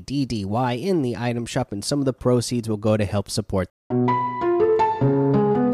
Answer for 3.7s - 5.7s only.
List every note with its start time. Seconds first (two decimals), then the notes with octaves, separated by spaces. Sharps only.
3.90 B2
4.08 B5
4.41 F4
4.60 A4
4.79 A5
5.01 C#3
5.34 G#3
5.55 B3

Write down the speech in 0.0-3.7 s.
D D Y in the item shop, and some of the proceeds will go to help support